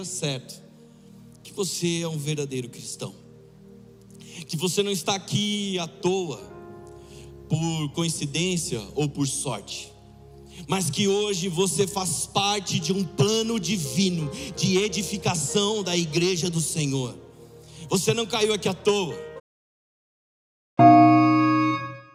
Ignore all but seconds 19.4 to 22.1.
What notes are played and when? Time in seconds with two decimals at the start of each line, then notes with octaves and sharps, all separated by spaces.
20.79 B2 D#4 C#5 F5 D#6